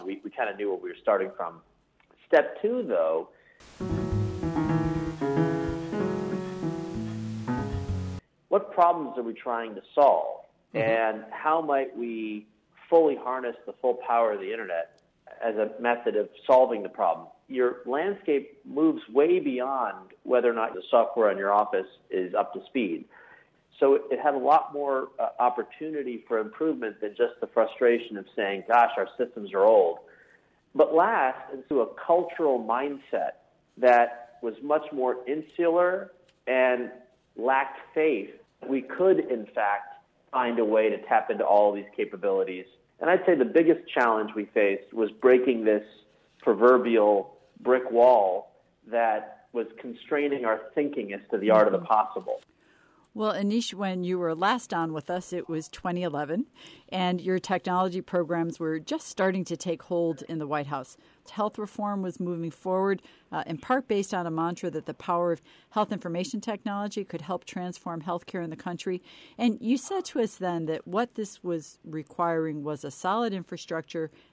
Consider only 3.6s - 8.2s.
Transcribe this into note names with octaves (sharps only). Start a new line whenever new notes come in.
A2 F#3
G#2 E3
A2 F#3
G#2
F#2
E2 E3
F#2
D#3
G#2
E3
A2
C#3
E3
D#3
C#3
E3
C#3
G#3
F#3
F#3
E3
A2
B2
G#2 C#3
F#2
F#2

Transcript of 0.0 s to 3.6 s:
We, we kind of knew where we were starting from. Step two, though,